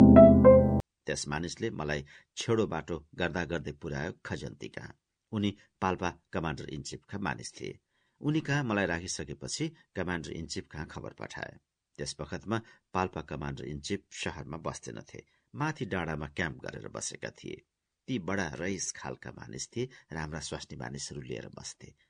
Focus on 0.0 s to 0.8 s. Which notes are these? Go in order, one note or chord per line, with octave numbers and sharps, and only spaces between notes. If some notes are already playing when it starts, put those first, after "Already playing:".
Already playing: F1 E2 C3 G#3
E5
C5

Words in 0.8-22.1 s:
त्यस मानिसले मलाई छेडो बाटो गर्दा गर्दै पुर्यायो खजन्ती कहाँ। उनी पाल्पा कमान्डर इन चिफका मानिस थिए। उनी कहाँ मलाई राखिसकेपछि कमान्डर इन चिफ कहाँ खबर पठाए? त्यस बखतमा पाल्पा कमान्डर इन चिफ शहरमा बस्दैनथे माथि डाँडामा क्याम्प गरेर बसेका थिए। ती बडा रइस खालका मानिस थिए र हाम्रा स्वास्नी मानिसहरू लिएर बस्थे।